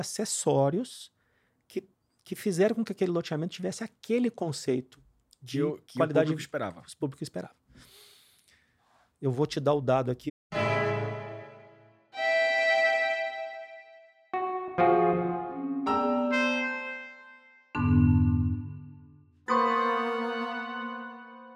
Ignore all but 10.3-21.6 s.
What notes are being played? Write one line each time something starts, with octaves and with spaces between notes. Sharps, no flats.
A2 C#3 G3 G#3 E4
E5 G5
F#4
F3 F4 F#4 G#4
C4 C#4
B3 D5 G5 A5 A#5 E6
C5
F2 G#2 D3 B3 D4
A#3 B3 B4 C5 F#5 C#6 D#6 A6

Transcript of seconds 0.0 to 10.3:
acessórios que, fizeram com que aquele loteamento tivesse aquele conceito de o, que qualidade o público esperava. que o público esperava. Eu vou te dar o dado aqui